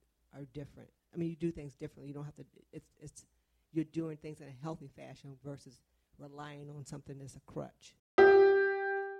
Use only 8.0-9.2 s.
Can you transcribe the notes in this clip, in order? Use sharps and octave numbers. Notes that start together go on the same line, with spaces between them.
G4